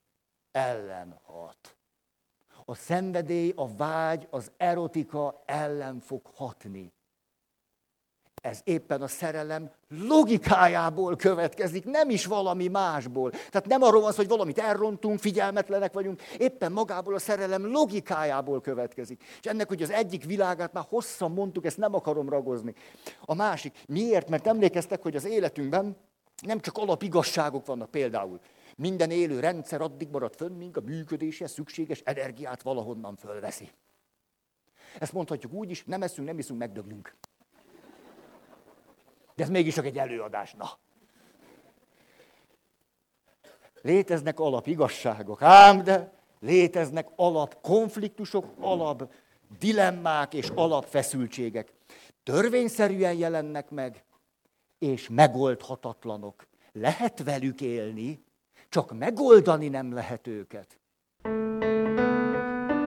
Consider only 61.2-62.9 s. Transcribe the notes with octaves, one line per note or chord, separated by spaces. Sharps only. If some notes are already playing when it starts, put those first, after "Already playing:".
A3
A3
A3
B3
B3
D4